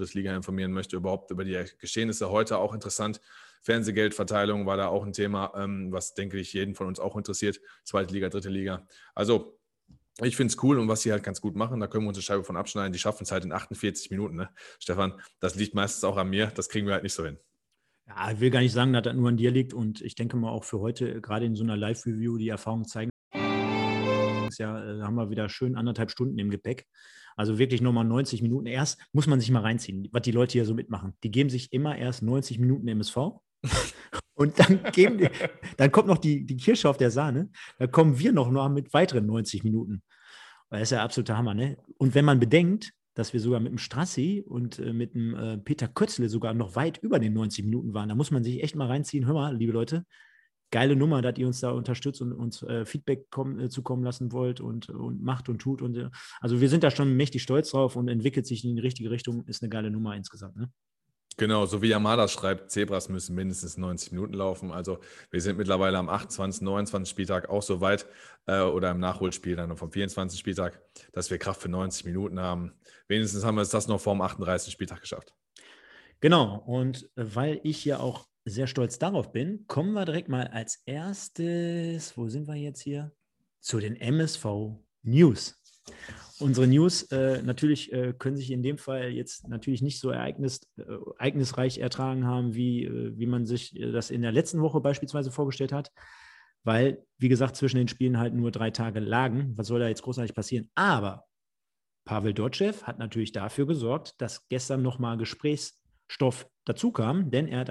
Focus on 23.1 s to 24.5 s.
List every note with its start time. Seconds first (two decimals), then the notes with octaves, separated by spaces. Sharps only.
23.35 A2 G3 D4 G4
23.69 A4
24.04 C5